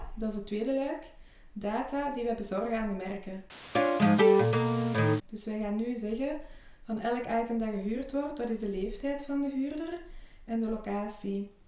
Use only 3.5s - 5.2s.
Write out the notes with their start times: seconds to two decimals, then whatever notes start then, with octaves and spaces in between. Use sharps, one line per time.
3.75 C#4 D4 F4
4.00 G#2 F3 G#3
4.18 G3 G4 A4
4.39 A#2
4.53 B2 A#3
4.95 A2 D#3